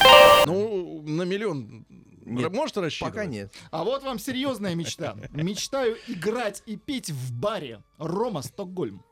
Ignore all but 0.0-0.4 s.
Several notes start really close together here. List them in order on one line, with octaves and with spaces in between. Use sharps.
G5 C5 A#5 D5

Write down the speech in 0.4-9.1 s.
Ну, на миллион Нет, может рассчитывать? Пока нет. А вот вам серьезная мечта. Мечтаю играть и пить в баре Рома Стокгольм.